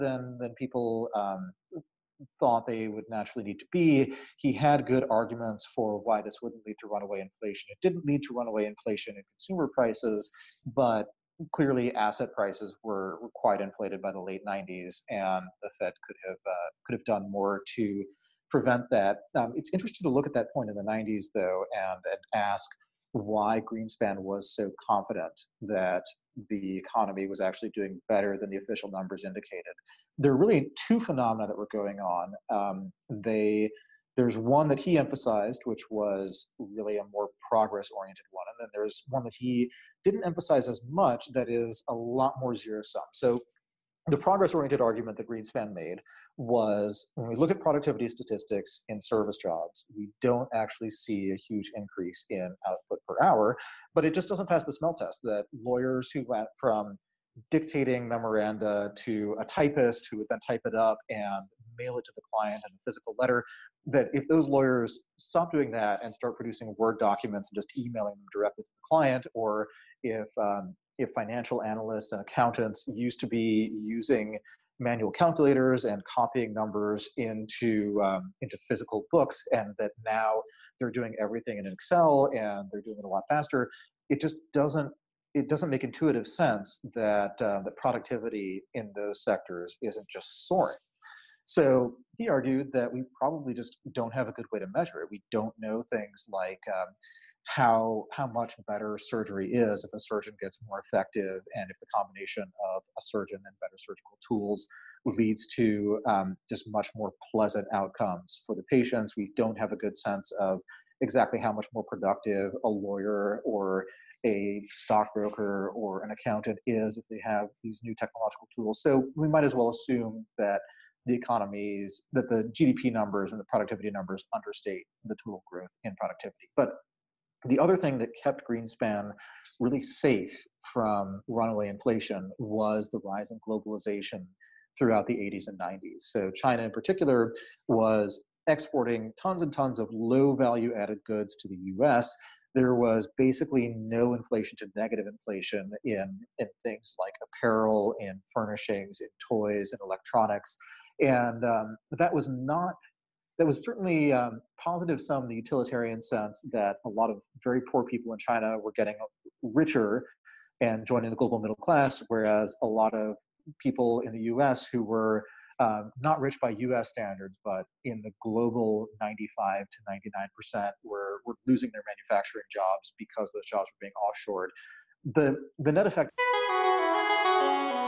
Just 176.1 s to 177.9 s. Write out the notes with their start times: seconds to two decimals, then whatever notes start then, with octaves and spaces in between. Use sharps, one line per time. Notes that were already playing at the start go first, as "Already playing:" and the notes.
176.18 B4
176.33 G#4
176.49 F#4
176.64 F#4
176.79 E4
176.94 G#4
177.09 G#4
177.25 F#4
177.41 C#4
177.71 B3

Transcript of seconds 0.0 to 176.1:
than than people um, thought they would naturally need to be. He had good arguments for why this wouldn't lead to runaway inflation. It didn't lead to runaway inflation in consumer prices, but clearly asset prices were, were quite inflated by the late 90s, and the Fed could have uh, could have done more to prevent that. Um, it's interesting to look at that point in the 90s, though, and, and ask why Greenspan was so confident that the economy was actually doing better than the official numbers indicated. There are really two phenomena that were going on. Um, they there's one that he emphasized, which was really a more progress oriented one. And then there's one that he didn't emphasize as much that is a lot more zero sum. So the progress oriented argument that Greenspan made was when we look at productivity statistics in service jobs, we don't actually see a huge increase in output per hour, but it just doesn't pass the smell test that lawyers who went from dictating memoranda to a typist who would then type it up and mail it to the client in a physical letter that if those lawyers stop doing that and start producing word documents and just emailing them directly to the client or if um, if financial analysts and accountants used to be using manual calculators and copying numbers into um, into physical books and that now they're doing everything in excel and they're doing it a lot faster it just doesn't it doesn't make intuitive sense that uh, the productivity in those sectors isn't just soaring. So he argued that we probably just don't have a good way to measure it. We don't know things like um, how how much better surgery is if a surgeon gets more effective and if the combination of a surgeon and better surgical tools leads to um, just much more pleasant outcomes for the patients. We don't have a good sense of exactly how much more productive a lawyer or a stockbroker or an accountant is if they have these new technological tools. So we might as well assume that the economies that the gdp numbers and the productivity numbers understate the total growth in productivity. But the other thing that kept Greenspan really safe from runaway inflation was the rise in globalization throughout the 80s and 90s. So, China in particular was exporting tons and tons of low value added goods to the US. There was basically no inflation to negative inflation in, in things like apparel, in furnishings, in toys, and electronics. And um, that was not that was certainly um, positive sum in the utilitarian sense that a lot of very poor people in China were getting richer and joining the global middle class, whereas a lot of people in the US who were um, not rich by US standards, but in the global 95 to 99% were, were losing their manufacturing jobs because those jobs were being offshored. The, the net effect